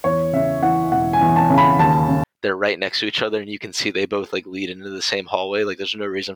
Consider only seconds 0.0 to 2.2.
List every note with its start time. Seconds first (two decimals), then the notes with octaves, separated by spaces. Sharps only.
0.04 E2 C#5
0.33 C#3 E5
0.62 E3 F#5
0.91 E1 F#5
1.13 G#5
1.21 E2
1.36 A5
1.50 C#3
1.58 B5
1.79 D#2 A5
2.08 C#3